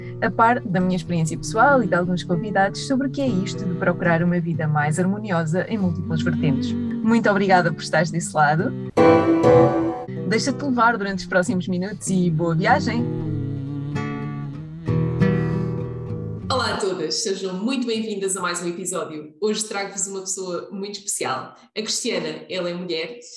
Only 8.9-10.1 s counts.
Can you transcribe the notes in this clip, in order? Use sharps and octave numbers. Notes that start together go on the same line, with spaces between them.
G2 E3 G3 C4 E4
E2 C3 E3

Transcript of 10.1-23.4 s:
Deixa-te levar durante os próximos minutos e boa viagem! Olá a todas, sejam muito bem-vindas a mais um episódio. Hoje trago-vos uma pessoa muito especial. A Cristiana, ela é mulher,